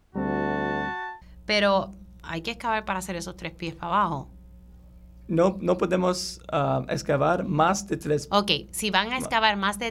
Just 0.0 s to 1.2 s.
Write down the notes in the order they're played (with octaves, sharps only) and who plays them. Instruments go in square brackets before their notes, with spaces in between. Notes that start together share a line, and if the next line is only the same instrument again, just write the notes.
[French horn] D2 [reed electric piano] G3 C4 [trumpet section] F#4 A5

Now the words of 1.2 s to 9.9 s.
pero hay que excavar para hacer esos tres pies para abajo. No, no podemos ah, excavar más de tres Ok, si van a excavar más de